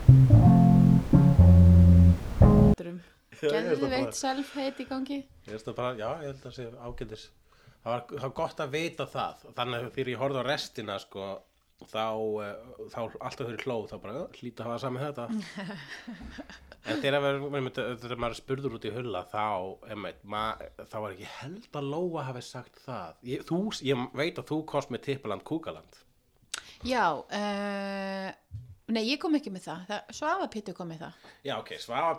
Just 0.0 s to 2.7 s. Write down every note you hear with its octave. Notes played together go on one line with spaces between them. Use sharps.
C3
A1 A2 D4
C3 F3 A3 C4
C#3 F3 F#3 C#4
F2 F3 F#3
D#1 B1 B2 G#3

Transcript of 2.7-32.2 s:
veist Geðu það bara. veitt self-hate í gangi. Ég veist það bara, já, ég held að sé ágætis. Það var, það var gott að vita það. Þannig að þegar ég horfði á restina, sko, þá, eh, þá alltaf fyrir hlóð, þá bara, "Já, hlýt að hafa samið þetta. en þegar maður, er spurður út í hulla, þá, einmitt, ma, þá var ekki held að Lóa hafi sagt það. Ég, þú, ég veit að þú kost með Tippaland Kúkaland. Já, uh, nei, ég kom ekki með það. það Svafa Pittu kom með það. Já, ok, Svafa